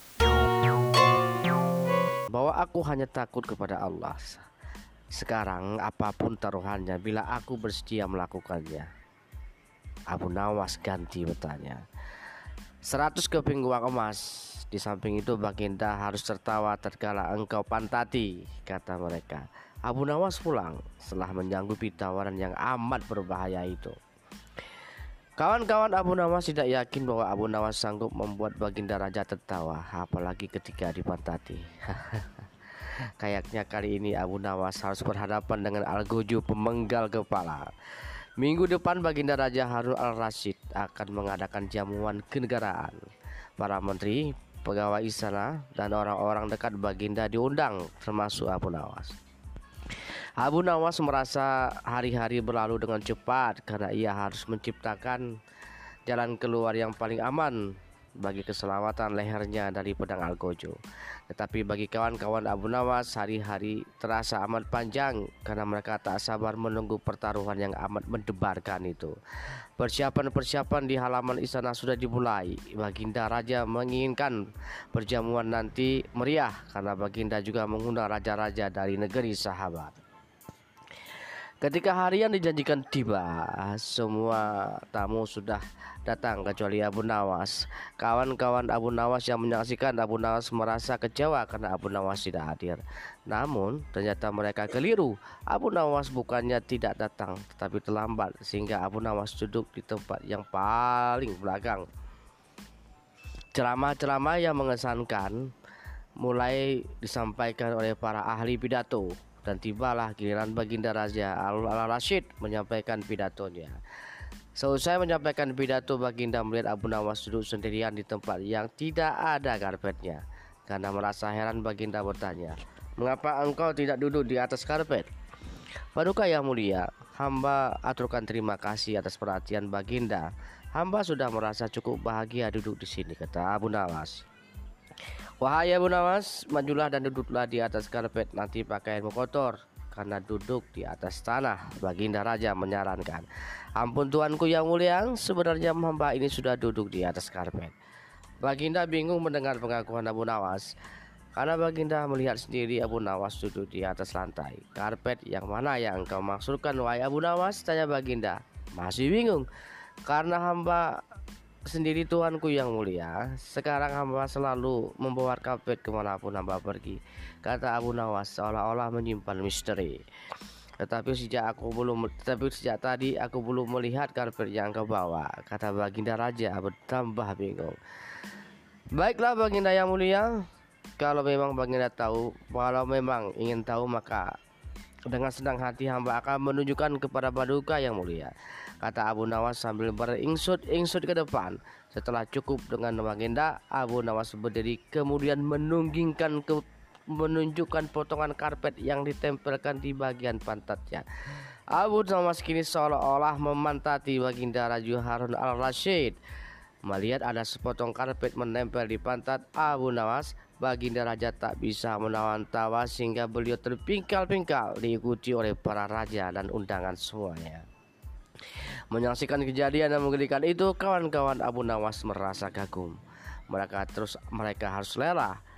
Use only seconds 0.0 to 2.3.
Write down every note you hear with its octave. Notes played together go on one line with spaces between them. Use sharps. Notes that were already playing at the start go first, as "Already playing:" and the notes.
D2 A#2 F#4 A#4
B2
A#2 F4 F#4 C5 D5 C#6
C3 F3
B4 C#5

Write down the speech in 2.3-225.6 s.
bahwa aku hanya takut kepada Allah. Sekarang apa pun taruhannya bila aku bersedia melakukannya. Abu Nawas ganti bertanya 100 keping uang emas Di samping itu Baginda harus tertawa terkala engkau pantati Kata mereka. Abu Nawas pulang setelah menyanggupi tawaran yang amat berbahaya itu. Kawan-kawan Abu Nawas tidak yakin bahwa Abu Nawas sanggup membuat Baginda Raja tertawa Apalagi ketika dipantati. Kayaknya kali ini Abu Nawas harus berhadapan dengan Al-Guju pemenggal kepala Minggu depan Baginda Raja Harun al-Rasyid akan mengadakan jamuan kenegaraan. Para menteri, pegawai istana, dan orang-orang dekat Baginda diundang termasuk Abu Nawas. Abu Nawas merasa hari-hari berlalu dengan cepat karena ia harus menciptakan jalan keluar yang paling aman bagi keselamatan lehernya dari pedang Algojo. Tetapi bagi kawan-kawan Abu Nawas hari-hari terasa amat panjang karena mereka tak sabar menunggu pertaruhan yang amat mendebarkan itu. Persiapan-persiapan di halaman istana sudah dimulai. Baginda Raja menginginkan perjamuan nanti meriah karena Baginda juga mengundang raja-raja dari negeri sahabat. Ketika hari yang dijanjikan tiba, semua tamu sudah datang kecuali Abu Nawas. Kawan-kawan Abu Nawas yang menyaksikan Abu Nawas merasa kecewa karena Abu Nawas tidak hadir. Namun ternyata mereka keliru. Abu Nawas bukannya tidak datang, tetapi terlambat sehingga Abu Nawas duduk di tempat yang paling belakang. Ceramah-ceramah yang mengesankan mulai disampaikan oleh para ahli pidato dan tibalah giliran Baginda Raja Al-Rashid menyampaikan pidatonya. Selesai menyampaikan pidato Baginda melihat Abu Nawas duduk sendirian di tempat yang tidak ada karpetnya. Karena merasa heran Baginda bertanya, "Mengapa engkau tidak duduk di atas karpet?" Paduka yang mulia, hamba aturkan terima kasih atas perhatian Baginda. Hamba sudah merasa cukup bahagia duduk di sini, kata Abu Nawas. Wahai Abu Nawas, majulah dan duduklah di atas karpet nanti pakaianmu kotor karena duduk di atas tanah. Baginda Raja menyarankan. Ampun tuanku yang mulia, sebenarnya hamba ini sudah duduk di atas karpet. Baginda bingung mendengar pengakuan Abu Nawas. Karena Baginda melihat sendiri Abu Nawas duduk di atas lantai. Karpet yang mana yang engkau maksudkan wahai Abu Nawas? Tanya Baginda. Masih bingung. Karena hamba sendiri Tuanku yang mulia Sekarang hamba selalu membawa karpet ke mana pun hamba pergi. Kata Abu Nawas seolah-olah menyimpan misteri. Tetapi sejak aku belum tetapi sejak tadi aku belum melihat karpet yang kau bawa kata baginda raja bertambah bingung. Baiklah baginda yang mulia kalau memang baginda tahu kalau memang ingin tahu maka dengan senang hati hamba akan menunjukkan kepada paduka yang mulia kata Abu Nawas sambil beringsut-ingsut ke depan. Setelah cukup dengan legenda, Abu Nawas berdiri kemudian menunggingkan ke menunjukkan potongan karpet yang ditempelkan di bagian pantatnya. Abu Nawas kini seolah-olah memantati baginda Raja Harun al-Rashid. Melihat ada sepotong karpet menempel di pantat Abu Nawas, Baginda Raja tak bisa menawan tawa sehingga beliau terpingkal-pingkal diikuti oleh para raja dan undangan semuanya. Menyaksikan kejadian yang mengerikan itu, kawan-kawan Abu Nawas merasa kagum. Mereka terus mereka harus lelah